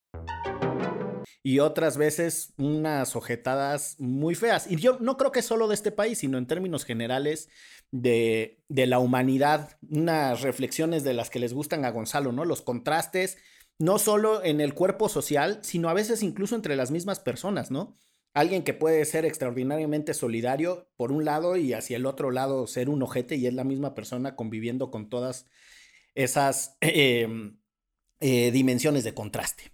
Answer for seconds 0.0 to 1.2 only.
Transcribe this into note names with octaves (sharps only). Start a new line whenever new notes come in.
E2
A5 A#5 F#6
A#1 G4 C#5 G5
C3 E3 B3 D#4 G4 A#4
F#3 G#3 F4 A4 B4
G3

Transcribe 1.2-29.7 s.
y otras veces unas ojetadas muy feas. Y yo no creo que solo de este país, sino en términos generales de, de la humanidad, unas reflexiones de las que les gustan a Gonzalo, ¿no? Los contrastes, no solo en el cuerpo social, sino a veces incluso entre las mismas personas, ¿no? Alguien que puede ser extraordinariamente solidario por un lado y hacia el otro lado ser un ojete y es la misma persona conviviendo con todas esas eh, eh, dimensiones de contraste.